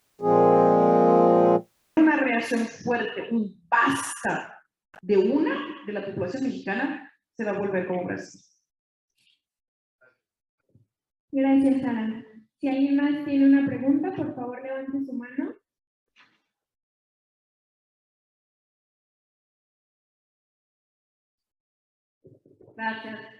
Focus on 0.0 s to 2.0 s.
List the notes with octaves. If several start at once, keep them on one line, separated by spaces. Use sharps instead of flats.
A#2 F3 G#3 C4 G#4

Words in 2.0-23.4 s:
una reacción fuerte, un basta de una de la población mexicana, se va a volver como Brasil. Gracias, Ana. Si alguien más tiene una pregunta, por favor levante su mano. Gracias.